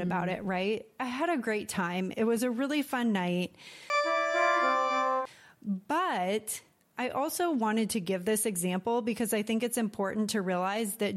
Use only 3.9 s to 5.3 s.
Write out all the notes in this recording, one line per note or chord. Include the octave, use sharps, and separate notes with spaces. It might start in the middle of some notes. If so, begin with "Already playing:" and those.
Already playing: D5 D6
E4
F4
C4
C4